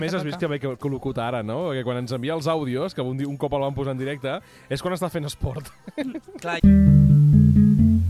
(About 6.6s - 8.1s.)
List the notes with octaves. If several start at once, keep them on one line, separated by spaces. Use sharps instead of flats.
D#2 G3
D3
D3
F2 G#3
D3 G#3
F2 A3